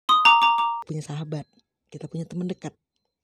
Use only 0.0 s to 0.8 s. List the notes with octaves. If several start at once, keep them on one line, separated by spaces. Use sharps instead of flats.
C6 D#6
A#5 D6
A#5 D6
A#5 D6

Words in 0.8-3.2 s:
punya sahabat, kita punya teman dekat.